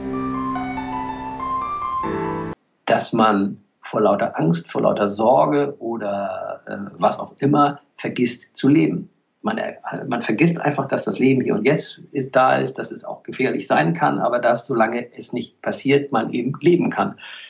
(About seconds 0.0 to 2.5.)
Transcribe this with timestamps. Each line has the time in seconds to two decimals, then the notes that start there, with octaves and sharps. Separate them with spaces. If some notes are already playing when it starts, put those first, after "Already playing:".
Already playing: C2 C3 G3
0.13 D6
0.34 C6
0.55 F#5
0.77 A5
0.92 B5
1.09 A5
1.40 C6
1.61 D6
1.82 C6
2.03 G2 E3 A3 A5
2.24 B5